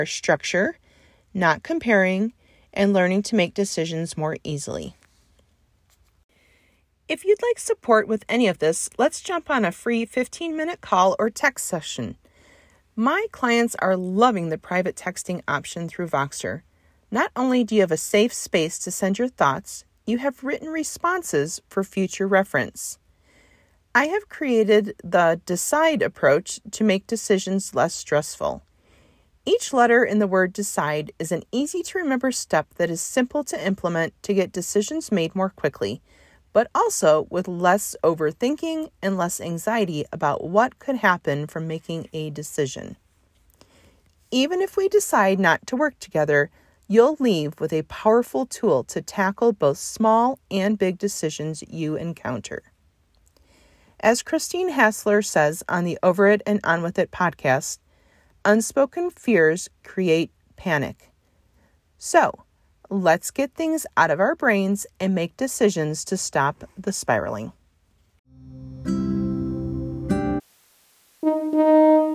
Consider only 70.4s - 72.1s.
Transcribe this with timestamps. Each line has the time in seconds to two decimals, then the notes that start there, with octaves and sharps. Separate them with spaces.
71.23 D#4
71.54 D#4